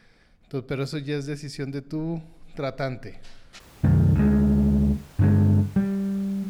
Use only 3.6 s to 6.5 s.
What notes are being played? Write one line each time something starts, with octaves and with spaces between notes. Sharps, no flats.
C2 F#2 D#3 A3
D2 G#3
G2 D3 G#3
G3